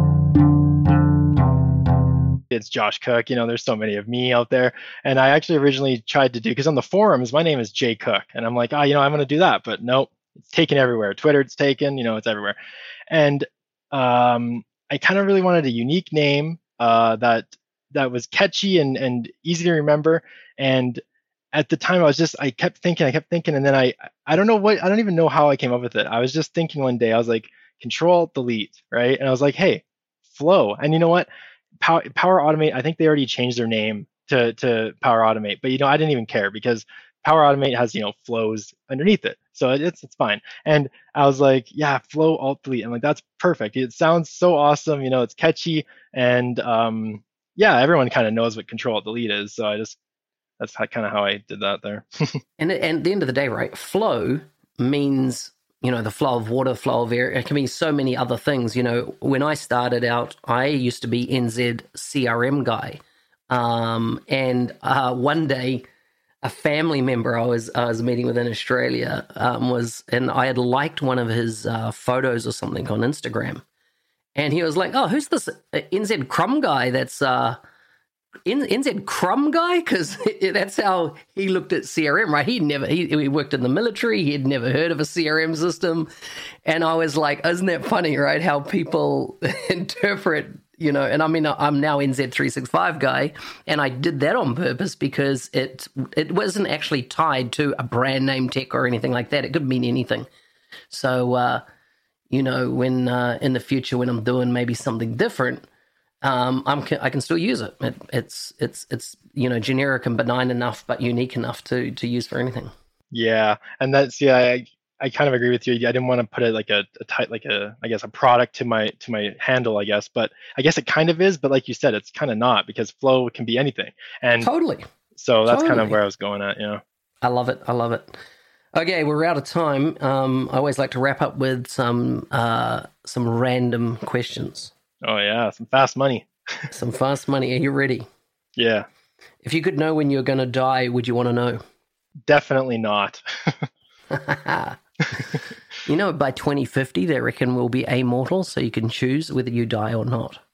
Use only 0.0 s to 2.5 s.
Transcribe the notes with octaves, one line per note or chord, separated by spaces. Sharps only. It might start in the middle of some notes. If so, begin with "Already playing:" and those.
Already playing: F2 D3
F2 D3 D4
F2 D3
E2 C3
E2 C3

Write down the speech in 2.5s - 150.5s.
It's Josh Cook. You know, there's so many of me out there, and I actually originally tried to do because on the forums my name is Jay Cook, and I'm like, oh, you know, I'm going to do that, but nope, it's taken everywhere. Twitter, it's taken. You know, it's everywhere, and um, I kind of really wanted a unique name uh, that that was catchy and and easy to remember. And at the time, I was just I kept thinking, I kept thinking, and then I I don't know what I don't even know how I came up with it. I was just thinking one day, I was like, Control Delete, right? And I was like, hey, Flow. And you know what? Power, Power Automate. I think they already changed their name to to Power Automate, but you know I didn't even care because Power Automate has you know flows underneath it, so it's it's fine. And I was like, yeah, Flow Alt Delete. I'm like, that's perfect. It sounds so awesome. You know, it's catchy and um, yeah, everyone kind of knows what control delete is. So I just that's kind of how I did that there. and, at the end of the day, right? Flow means you know the flow of water, flow of air. It can mean so many other things. You know, when I started out, I used to be NZ CRM guy, um, and uh, one day. A family member I was I was meeting with in Australia um, was, and I had liked one of his uh, photos or something on Instagram, and he was like, "Oh, who's this uh, NZ Crumb guy? That's uh, NZ Crumb guy because that's how he looked at CRM, right? He never he, he, worked in the military. He had never heard of a CRM system, and I was like, "Isn't that funny, right? How people interpret." You know, and I mean, I'm now NZ365 guy, and I did that on purpose because it it wasn't actually tied to a brand name tech or anything like that. It could mean anything. So, uh, you know, when uh, in the future when I'm doing maybe something different, um, I'm I can still use it. it. It's it's it's you know generic and benign enough, but unique enough to to use for anything. Yeah, and that's yeah. I, I kind of agree with you. I didn't want to put it like a, a tight, like a, I guess a product to my to my handle, I guess. But I guess it kind of is. But like you said, it's kind of not because flow can be anything. And totally. So that's totally. kind of where I was going at. Yeah. I love it. I love it. Okay, we're out of time. Um, I always like to wrap up with some uh, some random questions. Oh yeah, some fast money. some fast money. Are you ready? Yeah. If you could know when you're going to die, would you want to know? Definitely not. you know, by 2050, they reckon we'll be immortal, so you can choose whether you die or not.